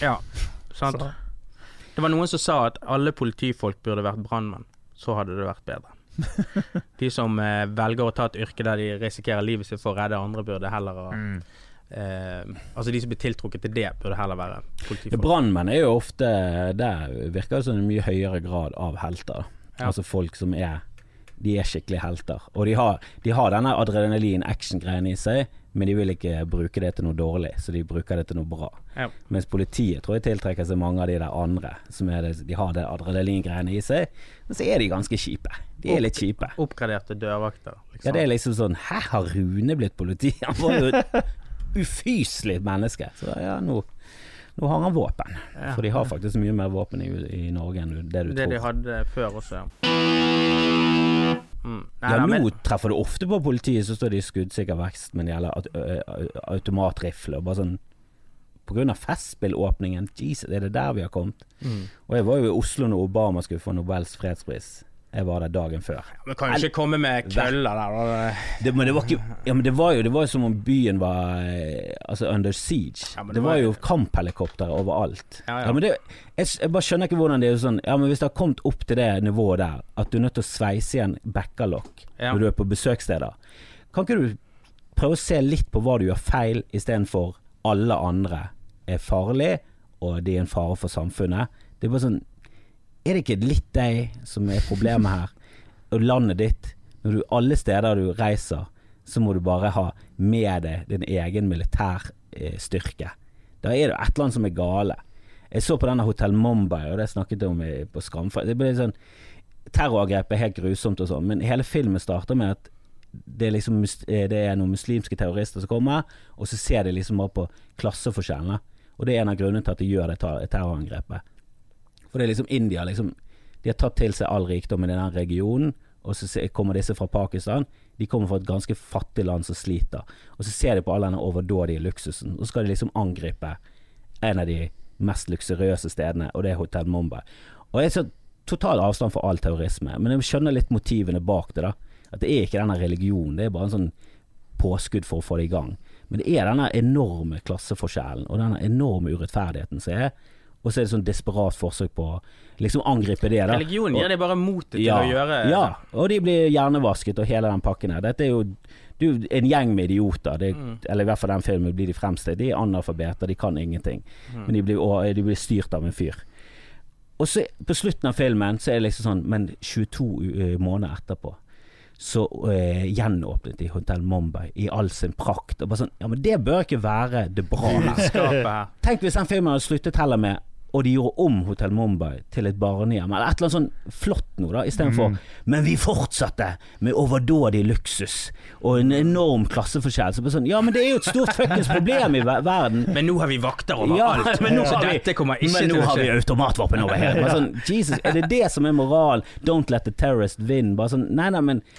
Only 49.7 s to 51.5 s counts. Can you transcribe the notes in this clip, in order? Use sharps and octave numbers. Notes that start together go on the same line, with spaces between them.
E3 B3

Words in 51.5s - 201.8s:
Mm. Nei, ja, nå men, treffer du ofte på politiet, så står de i skuddsikker vekst med gjelder automatrifle og bare sånn av festspillåpningen, Jesus, er det der vi har kommet? mm. Og jeg var jo i Oslo når Obama skulle få Nobels fredspris. Jeg var der dagen før. men kan jo ikke komme med køller der. Det, men det var ikke Ja, men det var jo Det var jo som om byen var eh, Altså under siege. Ja, det, det var var- jo kamphelikoptre overalt. Ja, ja. men det jeg, jeg bare skjønner ikke hvordan det er sånn Ja, men hvis det har kommet opp til det nivået der, at du er nødt til å sveise igjen bekkerlokk Ja. når du er på besøkssteder, kan ikke du prøve å se litt på hva du gjør feil, istedenfor alle andre er farlig, og de er en fare for samfunnet? Det er bare sånn er det ikke litt deg som er problemet her? Og landet ditt, når du alle steder du reiser, så må du bare ha med deg din egen militærstyrke. Da er det et eller annet som er gale. Jeg så på denne Hotell Mumbai, og det snakket jeg om på Skramfra. Det ble sånn Terrorangrep er helt grusomt og sånn, men hele filmen starter med at det er liksom eh, Det er noen muslimske terrorister som kommer, og så ser de liksom bare på klasseforskjellene. Og det er en av grunnene til at de gjør det terrorangrepet. For det er liksom India liksom De har tatt til seg all rikdommen i den regionen, og så kommer disse fra Pakistan. De kommer fra et ganske fattig land som sliter. Og så ser de på all denne overdådige luksusen, og så skal de liksom angripe en av de mest luksuriøse stedene, og det er Hotell Mumbai. Og jeg er så total avstand for all terrorisme, men jeg skjønner litt motivene bak det. da At det er ikke denne religionen, det er bare en sånn påskudd for å få det i gang. Men det er denne enorme klasseforskjellen og denne enorme urettferdigheten som er. Og så er det sånn desperat forsøk på å liksom angripe det. da Religion gir gir dem bare motet til ja, å gjøre Ja, og de blir hjernevasket og hele den pakken her. Dette er jo, det er en gjeng med idioter, det, Mm. eller i hvert fall den filmen blir de fremstilt. De er analfabeter, de kan ingenting. Mm. Men de blir, og, de blir styrt av en fyr. Og så på slutten av filmen så er det liksom sånn Men 22 uh, måneder etterpå så uh, gjenåpnet de Hotell Mumbai i all sin prakt. Og bare sånn Ja, men det bør ikke være det bra. Her. Tenk hvis den filmen hadde sluttet heller med og de gjorde om Hotell Mumbai til et barnehjem, eller et eller annet sånn flott noe, da, istedenfor Mm. Men vi fortsatte med overdådig luksus og en enorm klasseforskjell. Så sånn, ja, men det er jo et stort fuckings problem i ver- verden. Men nå har vi vakter Ja, overalt, men nå så vi- dette kommer ikke Men nå har vi skje. automatvåpen over hele. Bare sånn, Jesus, er det det som er moral? Don't let the terrorist win. Bare sånn, nei, nei, men